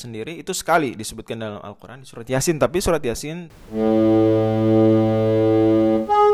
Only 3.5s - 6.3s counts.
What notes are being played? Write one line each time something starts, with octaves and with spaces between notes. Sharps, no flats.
A2
G#4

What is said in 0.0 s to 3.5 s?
sendiri itu sekali disebutkan dalam Al-Quran di surat Yasin. Tapi surat Yasin